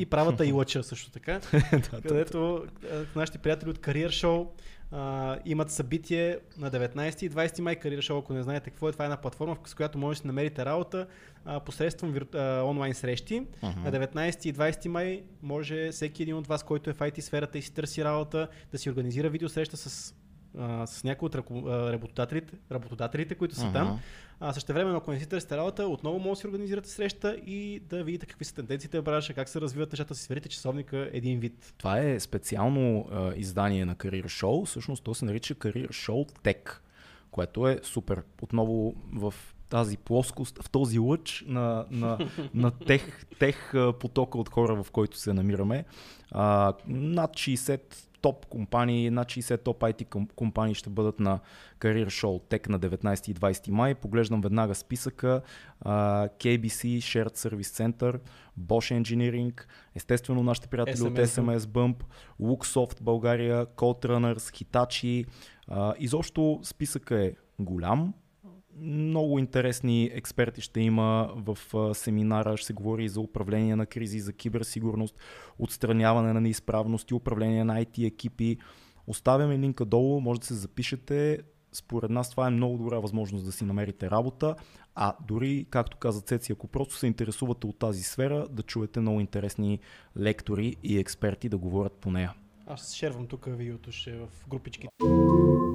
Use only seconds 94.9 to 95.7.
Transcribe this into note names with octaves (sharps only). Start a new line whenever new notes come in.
E2 D3 F3 E4
F4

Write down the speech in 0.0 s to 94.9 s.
и правата и лъча също така, където нашите приятели от Career Show а, имат събитие на 19 и 20 май. Career Show, ако не знаете какво е, това е една платформа, с която може да си намерите работа а, посредством вирту... а, онлайн срещи. Мгм. На 19 и 20 май може всеки един от вас, който е в IT сферата и си търси работа, да си организира видеосреща с, а, с някои от работодателите, работодателите, които са Мгм. там. А, също време, ако не си търсите работа, отново може да си организирате среща и да видите какви са тенденциите в бранша, как се развиват нещата, си сверите часовника един вид. Това е специално а, издание на Career Show, всъщност то се нарича Career Show Tech, което е супер. Отново в тази плоскост, в този лъч на, на, на тех, тех потока от хора, в който се намираме. А, над 60 топ компании, над 60 топ IT ком- компании ще бъдат на Career Show Tech на 19 и 20 май. Поглеждам веднага списъка. KBC, Shared Service Center, Bosch Engineering, естествено нашите приятели от SMS SMS Bump, Luxoft България, Code Runners, Hitachi. Изобщо списъка е голям. Много интересни експерти ще има в семинара. Ще се говори за управление на кризи, за киберсигурност, отстраняване на неизправности, управление на IT екипи. Оставяме линка долу, може да се запишете. Според нас това е много добра възможност да си намерите работа, а дори, както каза Цеци, ако просто се интересувате от тази сфера, да чуете много интересни лектори и експерти да говорят по нея. Аз шервам тук видеото ще в групичките.